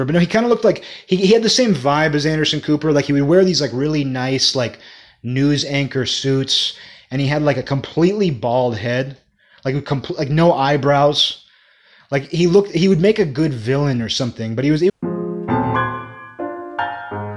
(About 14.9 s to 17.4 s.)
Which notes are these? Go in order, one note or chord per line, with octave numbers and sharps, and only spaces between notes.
F3 G#3
D#1 B1 A2 C4 A5
C6 D6 F#6 G#6
D4 F4
F5 G#5 A#5 F6 G6 A6
G#2